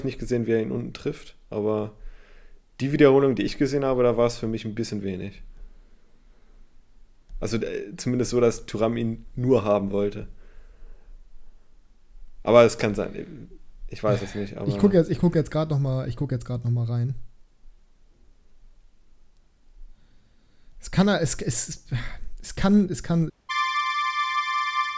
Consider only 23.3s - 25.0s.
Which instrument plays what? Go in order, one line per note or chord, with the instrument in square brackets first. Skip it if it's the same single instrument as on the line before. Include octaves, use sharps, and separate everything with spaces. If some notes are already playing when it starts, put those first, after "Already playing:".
[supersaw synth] C6 D6 A6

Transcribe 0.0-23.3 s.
nicht gesehen, wie er ihn unten trifft, aber die Wiederholung, die ich gesehen habe, da war es für mich ein bisschen wenig. Also äh, zumindest so, dass Turam ihn nur haben wollte. Aber es kann sein. Ich weiß es nicht. ich gucke jetzt, guck jetzt gerade noch mal, ich gucke jetzt gerade noch mal rein. Es kann, es, es, es kann, es kann,